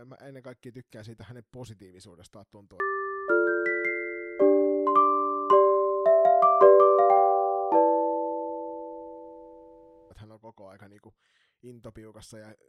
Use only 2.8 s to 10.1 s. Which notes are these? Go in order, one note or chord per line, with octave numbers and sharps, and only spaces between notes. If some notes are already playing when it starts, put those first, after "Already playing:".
Already playing: G4 D6 A6
F4 A4 D5 F6
G6
B6
C7
D4 G4 D5
C6
D6
G4 D5 C6
E5
F5
D6
G4 B4 D5 C6
D6
F5
G5
F5
E4 B4 D5 A5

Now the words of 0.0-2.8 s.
Mä ennen kaikkea tykkään siitä hänen positiivisuudestaan. Tuntuu,